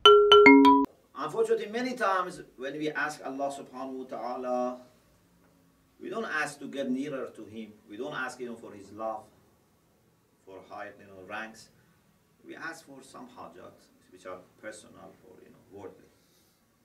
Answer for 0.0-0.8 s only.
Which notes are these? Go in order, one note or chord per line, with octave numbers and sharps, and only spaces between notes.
G#4
G#4
C#4
B5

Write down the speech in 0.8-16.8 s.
Unfortunately, many times when we ask Allah subhanahu wa ta'ala, we don't ask to get nearer to Him. We don't ask you know, for His love, for high you know, ranks. We ask for some hajat, which are personal or you know, worldly.